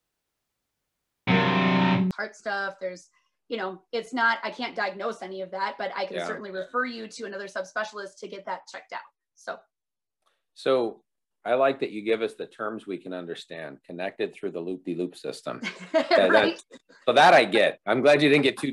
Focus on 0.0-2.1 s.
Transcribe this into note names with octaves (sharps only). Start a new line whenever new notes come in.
G2 C3 F#3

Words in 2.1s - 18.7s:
heart stuff there's you know it's not i can't diagnose any of that but i can yeah. certainly refer you to another subspecialist to get that checked out. So so I like that you give us the terms we can understand, connected through the loop de loop system. right? so that I get. I'm glad you didn't get too